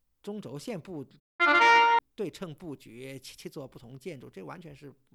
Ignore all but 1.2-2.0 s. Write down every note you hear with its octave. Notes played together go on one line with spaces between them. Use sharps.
F4
D4
F4
A#4